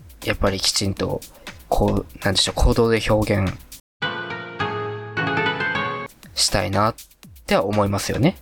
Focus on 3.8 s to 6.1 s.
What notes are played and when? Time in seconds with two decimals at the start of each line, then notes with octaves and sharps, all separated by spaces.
4.02 A#2 F3 A3 B4
4.30 A#4
4.59 A2 F#3 A3 G#4
5.17 C#3 E3 A3 F#4
5.27 G#4
5.37 A4
5.46 B4
5.60 C5
5.75 B2 G#3 C#5